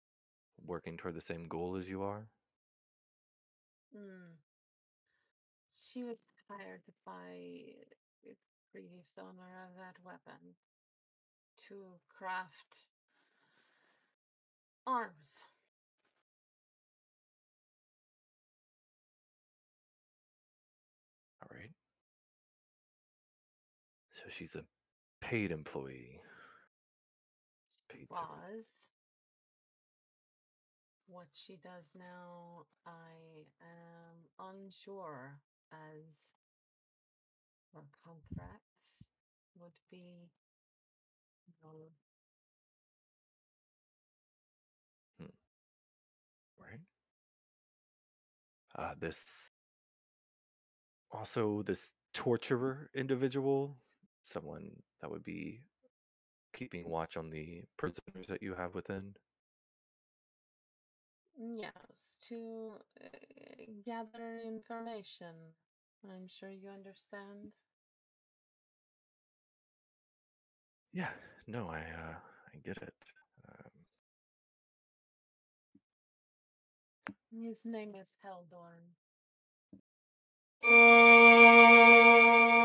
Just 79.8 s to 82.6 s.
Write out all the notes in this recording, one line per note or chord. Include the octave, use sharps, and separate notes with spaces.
A#3 D6 C#7